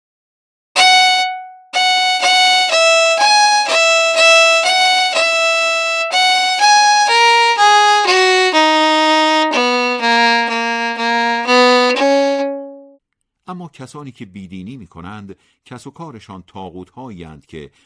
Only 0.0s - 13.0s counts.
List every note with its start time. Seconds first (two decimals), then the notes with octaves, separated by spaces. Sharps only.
0.76 F#5
1.73 F#5
2.21 F#5
2.70 E5
3.18 G#5
3.68 E5
4.16 E5
4.65 F#5
5.13 E5
6.11 F#5
6.60 G#5
7.08 A#4
7.57 G#4
8.06 F#4
8.54 D#4
9.52 B3
10.00 A#3
10.49 A#3
10.97 A#3
11.46 B3
11.96 C#4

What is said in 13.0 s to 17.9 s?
اما کسانی که بیدینی می کنند کس و کارشان تاغوت هایند که